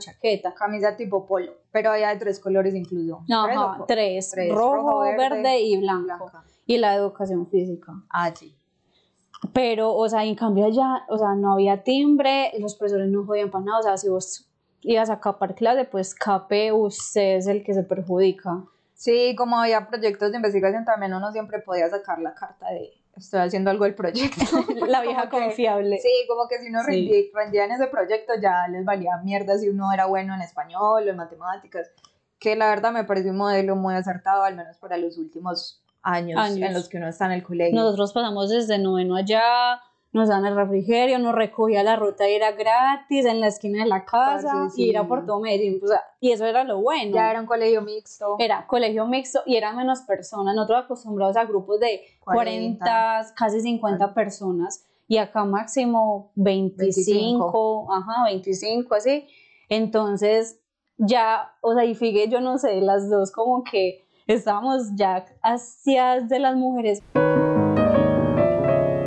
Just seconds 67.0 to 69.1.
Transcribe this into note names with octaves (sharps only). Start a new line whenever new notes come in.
D#3 B4 C#5
D#3
G#2
D#2 D#5
D5
D#3 C#5 D#5
E1
F3 D5 E5
C#3
E5
C#5 D#5
F3